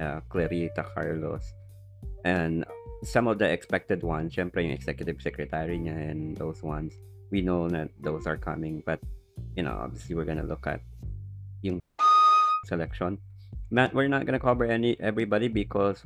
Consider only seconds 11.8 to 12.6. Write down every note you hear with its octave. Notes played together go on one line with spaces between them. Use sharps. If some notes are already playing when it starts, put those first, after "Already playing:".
D#6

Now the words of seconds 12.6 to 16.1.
selection. Matt, we're not gonna cover any everybody because